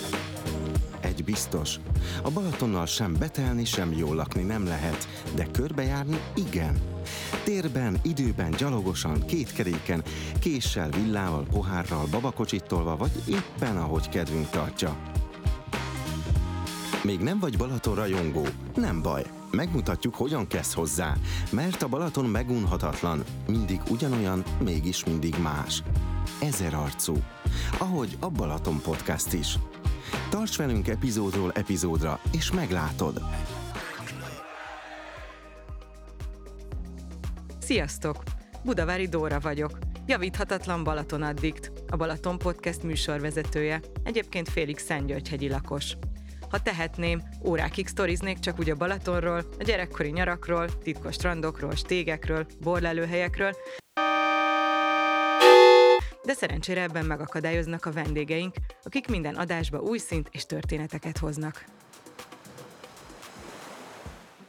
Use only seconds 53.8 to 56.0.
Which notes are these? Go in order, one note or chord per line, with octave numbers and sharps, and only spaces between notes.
D#4 D5 G5
F#4 G#4 B4 A5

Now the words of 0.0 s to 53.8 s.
Biztos, a Balatonnal sem betelni, sem jól lakni nem lehet, de körbejárni igen. Térben, időben, gyalogosan, két keréken, késsel, villával, pohárral, babakocsitolva, vagy éppen ahogy kedvünk tartja. Még nem vagy Balaton rajongó? Nem baj, megmutatjuk, hogyan kezd hozzá, mert a Balaton megunhatatlan, mindig ugyanolyan, mégis mindig más. Ezer arcú. Ahogy a Balaton Podcast is. Tarts velünk epizódról epizódra, és meglátod! Sziasztok! Budavári Dóra vagyok. Javíthatatlan Balaton addikt, a Balaton Podcast műsorvezetője, egyébként félig Szentgyörgyhegyi lakos. Ha tehetném, órákig sztoriznék csak úgy a Balatonról, a gyerekkori nyarakról, titkos strandokról, stégekről, borlelőhelyekről,